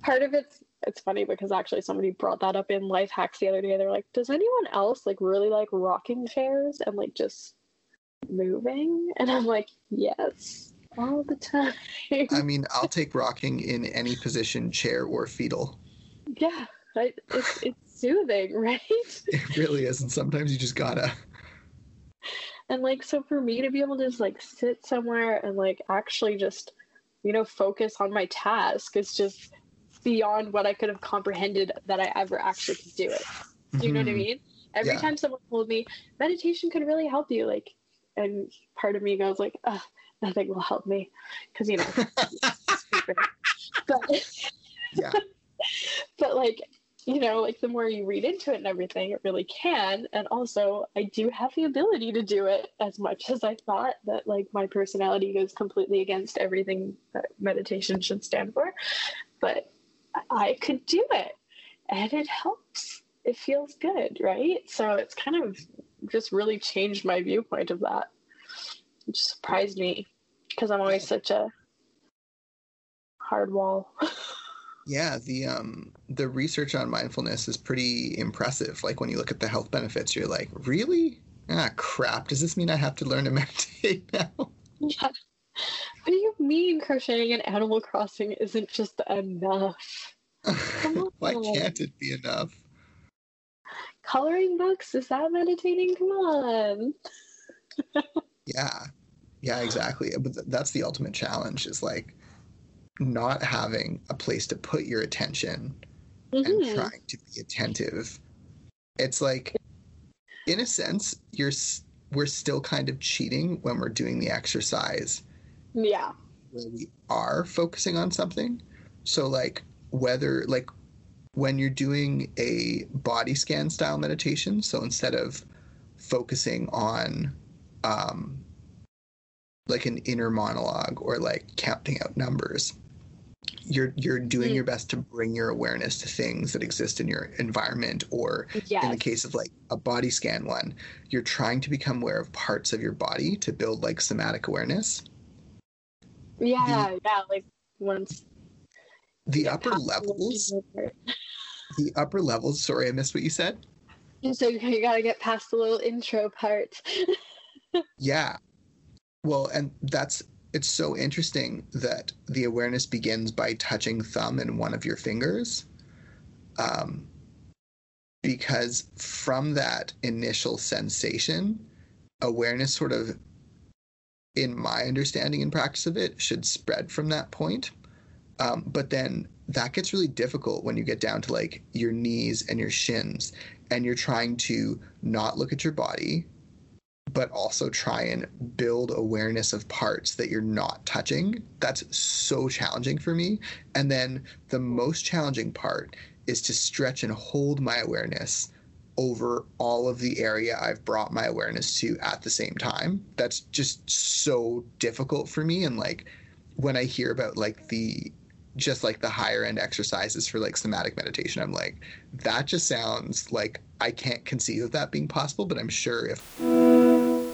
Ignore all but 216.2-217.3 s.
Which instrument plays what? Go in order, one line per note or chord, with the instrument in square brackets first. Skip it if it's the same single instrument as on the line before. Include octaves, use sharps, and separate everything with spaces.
[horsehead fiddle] B3 E4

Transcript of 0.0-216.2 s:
part of it's it's funny because actually somebody brought that up in life hacks the other day they're like does anyone else like really like rocking chairs and like just moving and i'm like yes all the time. I mean, I'll take rocking in any position, chair or fetal. Yeah, I, it's it's soothing, right? It really is, and sometimes you just gotta. And like, so for me to be able to just like sit somewhere and like actually just, you know, focus on my task is just beyond what I could have comprehended that I ever actually could do it. Do you know what I Mhm. mean? Every Yeah. time someone told me meditation could really help you, like, and part of me goes like, nothing will help me, because you know, but Yeah. but like you know like the more you read into it and everything it really can. And also i do have the ability to do it as much as i thought that like my personality goes completely against everything that meditation should stand for. But I- could do it and it helps. It feels good right? So it's kind of just really changed my viewpoint of that. Just surprised me because i'm always such a hard wall Yeah, the um the research on mindfulness is pretty impressive. Like when you look at the health benefits, you're like, really? Ah, crap. Does this mean I have to learn to meditate now? Yeah. What do you mean crocheting in Animal Crossing isn't just enough? Why can't it be enough? Coloring books? Is that meditating? Come on. Yeah. Yeah, exactly. But th- that's the ultimate challenge is like not having a place to put your attention and Mhm. trying to be attentive. It's like, in a sense, you're we're still kind of cheating when we're doing the exercise Yeah. where we are focusing on something. So, like whether like when you're doing a body scan style meditation, so instead of focusing on um, like an inner monologue or like counting out numbers, you're you're doing Mhm. your best to bring your awareness to things that exist in your environment or in the case of like a body scan one you're trying to become aware of parts of your body to build like somatic awareness Yeah. Yeah. Like once. the upper levels the upper levels sorry i missed what you said So you gotta get past the little intro part. yeah well and that's it's so interesting that the awareness begins by touching thumb and one of your fingers um, because from that initial sensation awareness sort of in my understanding and practice of it should spread from that point. Um, but then that gets really difficult when you get down to like your knees and your shins and you're trying to not look at your body but also try and build awareness of parts that you're not touching that's so challenging for me and then the most challenging part is to stretch and hold my awareness over all of the area I've brought my awareness to at the same time. That's just so difficult for me. And like when I hear about like the just like the higher end exercises for like somatic meditation, I'm like, that just sounds like I can't conceive of that being possible, but I'm sure if